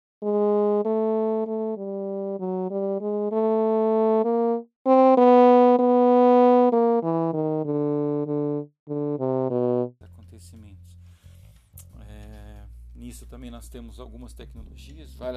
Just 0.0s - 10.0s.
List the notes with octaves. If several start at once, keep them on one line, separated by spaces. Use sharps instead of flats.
G#3
A3
A3
G3
F#3
G3
G#3
A3
A#3
C4
B3
B3
A#3
E3
D#3
D3
D3
D3
C3
B2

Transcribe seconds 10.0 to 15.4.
acontecimentos. É, nisso também nós temos algumas tecnologias, vale